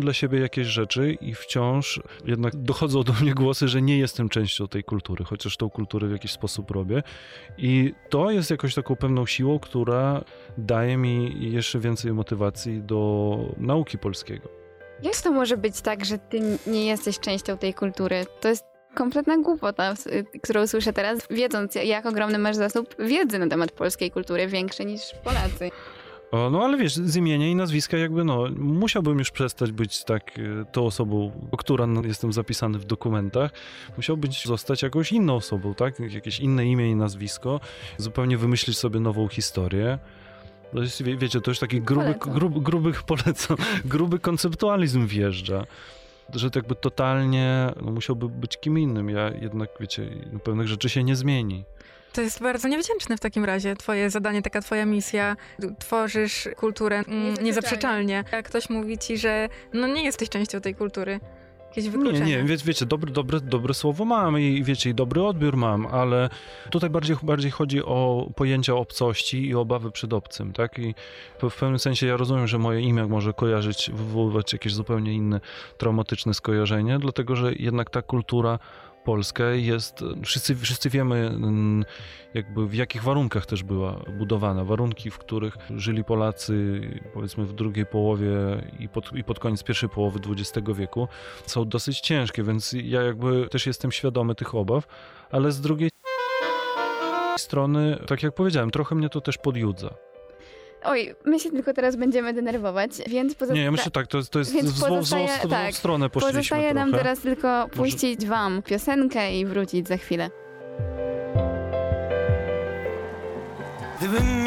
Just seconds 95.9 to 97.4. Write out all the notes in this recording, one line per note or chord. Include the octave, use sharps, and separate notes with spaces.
C5
B4
C5
D4 E4 B4
D4 F4 A#4
E4
F4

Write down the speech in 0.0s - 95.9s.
dla siebie jakieś rzeczy i wciąż jednak dochodzą do mnie głosy, że nie jestem częścią tej kultury, chociaż tą kulturę w jakiś sposób robię. I to jest jakoś taką pewną siłą, która daje mi jeszcze więcej motywacji do nauki polskiego. Jak to może być tak, że ty nie jesteś częścią tej kultury? To jest kompletna głupota, y, którą słyszę teraz, wiedząc jak ogromny masz zasób wiedzy na temat polskiej kultury, większy niż Polacy. O, no ale wiesz, z imienia i nazwiska jakby no, musiałbym już przestać być tak y, tą osobą, o która jestem zapisany w dokumentach. Musiał być zostać jakąś inną osobą, tak? Jakieś inne imię i nazwisko, zupełnie wymyślić sobie nową historię. To jest, wie, wiecie, to już taki gruby, Polecam. grub, gruby, polecam, gruby konceptualizm wjeżdża. Że to jakby totalnie no, musiałby być kim innym. Ja jednak, wiecie, no, pewnych rzeczy się nie zmieni. To jest bardzo niewdzięczne w takim razie, twoje zadanie, taka twoja misja. Tworzysz kulturę mm, Niezaprzeczalnie. niezaprzeczalnie. Jak ktoś mówi ci, że no nie jesteś częścią tej kultury, jakieś Nie, wykluczenie. nie, wie, wiecie, dobre, dobre, dobre słowo mam i wiecie, i dobry odbiór mam, ale tutaj bardziej, bardziej chodzi o pojęcia obcości i obawy przed obcym, tak? I w pewnym sensie ja rozumiem, że moje imię może kojarzyć, wywoływać jakieś zupełnie inne traumatyczne skojarzenie, dlatego że jednak ta kultura polska jest, wszyscy, wszyscy wiemy mm, jakby w jakich warunkach też była budowana. Warunki, w których żyli Polacy powiedzmy w drugiej połowie i pod, i pod koniec pierwszej połowy XX wieku są dosyć ciężkie, więc ja jakby też jestem świadomy tych obaw, ale z drugiej